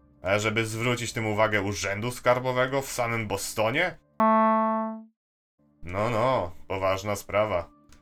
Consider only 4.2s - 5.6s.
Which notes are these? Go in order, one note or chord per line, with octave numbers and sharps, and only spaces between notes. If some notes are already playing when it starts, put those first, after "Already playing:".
Already playing: A3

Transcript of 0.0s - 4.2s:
Ale żeby zwrócić tym uwagę urzędu skarbowego w samym Bostonie?